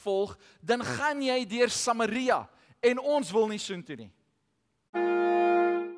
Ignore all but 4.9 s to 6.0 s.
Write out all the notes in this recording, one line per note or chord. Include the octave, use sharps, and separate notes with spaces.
G#3 A#3 F4